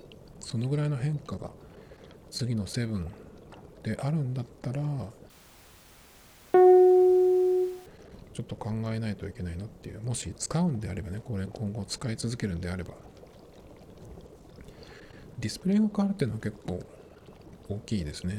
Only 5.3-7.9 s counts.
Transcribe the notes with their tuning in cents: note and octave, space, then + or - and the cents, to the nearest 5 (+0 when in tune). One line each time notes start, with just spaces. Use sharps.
F#4 -20